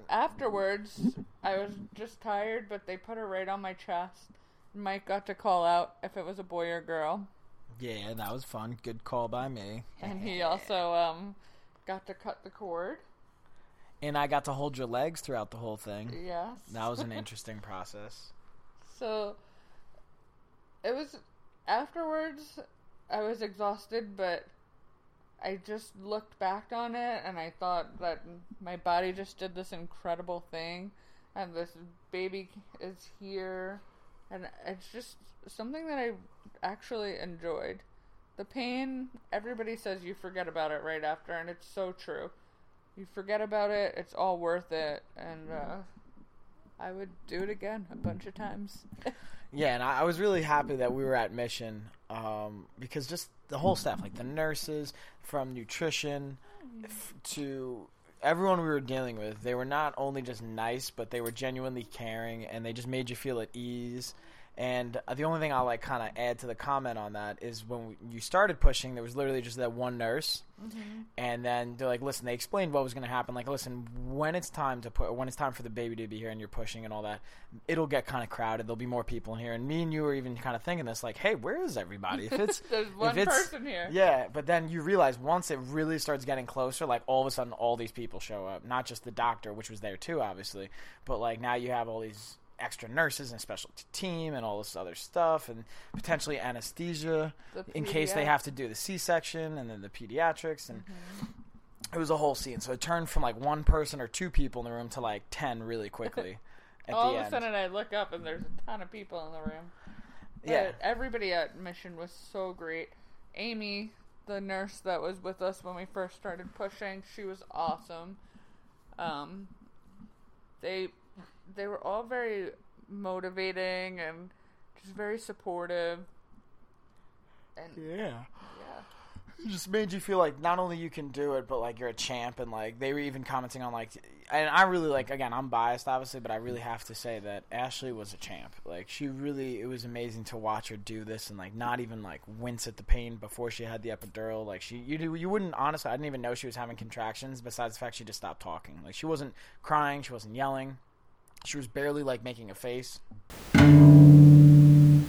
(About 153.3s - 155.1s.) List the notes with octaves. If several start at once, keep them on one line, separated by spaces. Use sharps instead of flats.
F#1 D3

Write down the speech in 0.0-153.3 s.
A- afterwards, I was just tired, but they put her right on my chest. Mike got to call out if it was a boy or girl, yeah, that was fun. Good call by me. and he also um, got to cut the cord. And I got to hold your legs throughout the whole thing. Yes, That was an interesting process. So it was afterwards I was exhausted but I just looked back on it and I thought that my body just did this incredible thing and this baby is here and it's just something that I actually enjoyed. The pain, everybody says you forget about it right after and it's so true. You forget about it, it's all worth it and uh I would do it again a bunch of times. Yeah, and I, was really happy that we were at Mission um, because just the whole staff, like the nurses, from nutrition f- to everyone we were dealing with, they were not only just nice, but they were genuinely caring, and they just made you feel at ease. And uh, the only thing I'll like kind of add to the comment on that is when we, you started pushing, there was literally just that one nurse, Mm-hmm. and then they're like, "Listen," they explained what was going to happen. Like, "Listen, when it's time to put, when it's time for the baby to be here, and you're pushing and all that, it'll get kind of crowded. There'll be more people in here." And me and you were even kind of thinking this, like, "Hey, where is everybody? If it's There's one it's- person here. yeah." But then you realize once it really starts getting closer, like all of a sudden, all these people show up. Not just the doctor, which was there too, obviously, but like now you have all these extra nurses and a special team and all this other stuff and potentially anesthesia The in case they have to do the C-section and then the pediatrics and Mm-hmm. it was a whole scene. So it turned from like one person or two people in the room to like ten really quickly. At All of a sudden, I look up and there's a ton of people in the room. yeah, But everybody at Mission was so great. Amy, the nurse that was with us when we first started pushing, she was awesome. Um, they they were all very motivating and just very supportive. And yeah. yeah, It just made you feel like not only you can do it, but like you're a champ, and like they were even commenting on like, and I really like again I'm biased obviously, but I really have to say that Ashley was a champ. Like she really, it was amazing to watch her do this and like not even like wince at the pain before she had the epidural. Like she, you do, you wouldn't honestly, I didn't even know she was having contractions. Besides the fact she just stopped talking, like she wasn't crying, she wasn't yelling, she was barely like making a face.